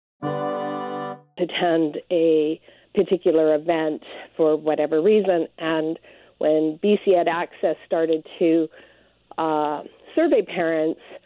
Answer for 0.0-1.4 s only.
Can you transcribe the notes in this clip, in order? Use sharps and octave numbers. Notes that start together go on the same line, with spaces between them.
D3 G3 B3 B4 D5